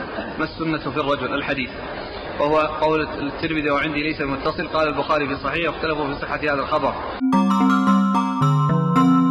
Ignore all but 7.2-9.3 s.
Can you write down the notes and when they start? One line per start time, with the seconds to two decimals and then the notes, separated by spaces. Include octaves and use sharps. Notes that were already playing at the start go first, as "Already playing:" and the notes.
Already playing: C4
7.32 G3 A#5 D6
7.50 C6 E6
7.60 C4
7.70 D6 F6
7.87 G3 C6 E6
8.14 C4 A#5 D6
8.41 D3 C6 E6
8.69 F3
8.96 C4 C6 E6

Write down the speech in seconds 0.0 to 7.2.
ما السنة في الرجل؟ الحديث. وهو قول الترمذي وعندي ليس متصل. قال البخاري في صحيح واختلفوا في صحة هذا الخبر.